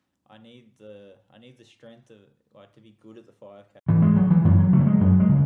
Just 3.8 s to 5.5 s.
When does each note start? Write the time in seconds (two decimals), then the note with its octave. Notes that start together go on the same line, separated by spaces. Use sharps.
3.88 G#2 E3
4.02 G#3
4.17 F#3
4.30 E3
4.44 F#2 E3
4.59 F#3
4.72 C#3 A3
4.80 F#3
4.87 G#3
5.00 F#2 F#3
5.20 G#3
5.29 C#3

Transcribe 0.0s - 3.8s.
I need the I need the strength of like to be good at the five k.